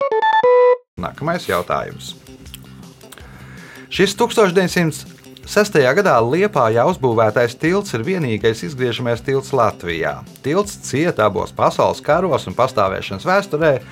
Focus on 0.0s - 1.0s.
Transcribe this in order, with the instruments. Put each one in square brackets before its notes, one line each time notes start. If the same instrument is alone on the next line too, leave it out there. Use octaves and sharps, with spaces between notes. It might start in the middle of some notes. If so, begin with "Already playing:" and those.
[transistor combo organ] C#5
A4
A5
A5
B4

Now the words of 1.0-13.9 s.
Nākamais jautājums. Šis 1906. gadā Liepājā uzbūvētais tilts ir vienīgais izgriežamies tilts Latvijā. Tilts cieta abos pasaules karos un pastāvēšanas vēsturē,